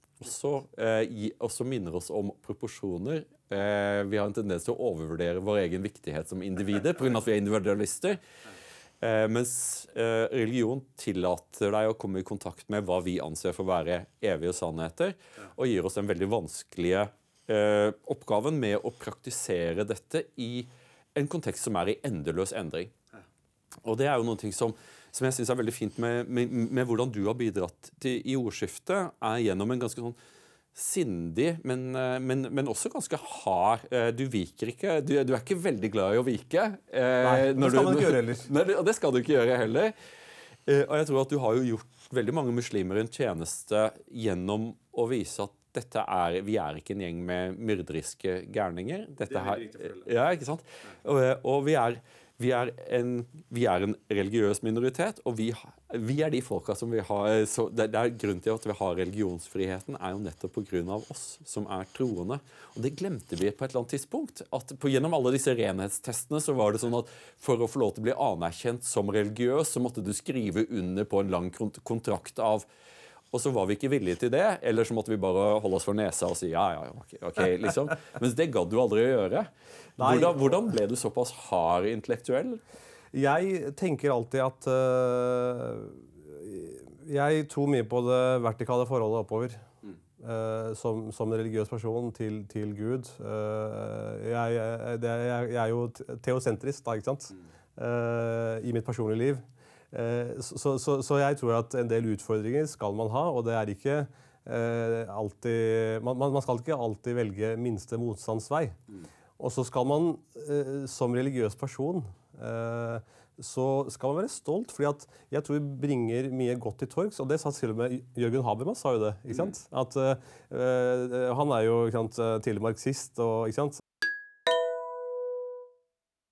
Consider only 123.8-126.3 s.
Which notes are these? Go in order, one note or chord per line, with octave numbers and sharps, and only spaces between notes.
G#6
B4 E5 G7